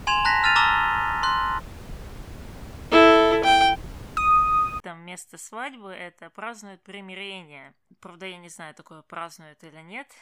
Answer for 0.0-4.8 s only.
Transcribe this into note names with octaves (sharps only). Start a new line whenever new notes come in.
G#5 C6 G#6 E7 F7
A5 A#5 F#6 A#6 B6
E6 F6 A6 D#7 F7
A5 A#5 D6 E6 G7
C6 F#6
E4 A4
G5
D#6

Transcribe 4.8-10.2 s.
там вместо свадьбы, это празднуют примирение. Правда, я не знаю, такое празднуют или нет,